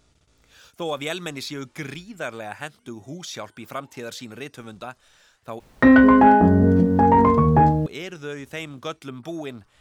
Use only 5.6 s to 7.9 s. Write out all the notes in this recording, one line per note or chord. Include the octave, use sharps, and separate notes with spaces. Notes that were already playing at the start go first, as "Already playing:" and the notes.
C4 A#6
F#6
G#3
C6
G#3 G#5
F#2
A#3
F#2
A#3 G#5
A#5
A#3
C6
D#2 C#6
D#3 G#5